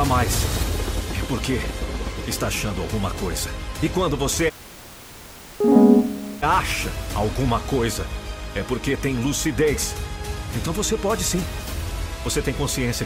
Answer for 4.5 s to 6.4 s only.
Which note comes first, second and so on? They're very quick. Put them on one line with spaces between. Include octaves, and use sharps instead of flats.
G#4 A#3 C#4 B3 G#3